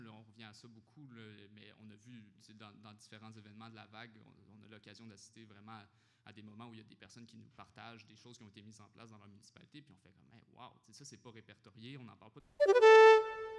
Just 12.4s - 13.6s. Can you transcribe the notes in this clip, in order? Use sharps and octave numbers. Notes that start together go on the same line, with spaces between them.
D5
G4
B4
A4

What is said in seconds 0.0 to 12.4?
là, on revient à ça beaucoup, là, mais on a vu dans, dans, différents événements de la vague, on, a l'occasion d'assister vraiment à, des moments où il y a des personnes qui nous partagent des choses qui ont été mises en place dans leur municipalité, puis on fait comme, hey, wow, ça, c'est pas répertorié, on n'en parle pas